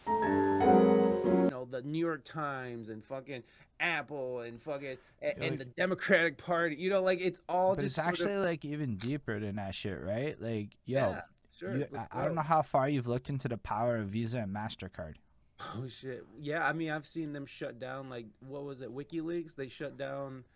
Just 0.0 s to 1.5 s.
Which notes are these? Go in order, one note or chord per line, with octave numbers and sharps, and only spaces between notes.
A3 A#5
G2 A5 G#6
F#3 G#3 C4 A#4 B4 F#5
F#3 A#3 C#4 F4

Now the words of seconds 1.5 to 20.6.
know the new york times and fucking apple and fucking eh, and, like- the democratic party you know like it's all But just it's actually of, like even deeper than that shit, right? Like, yo, yeah sure you, I, I don't know how far you've looked into the power of Visa and Mastercard. oh shit yeah i mean i've seen them shut down like what was it wikileaks they shut down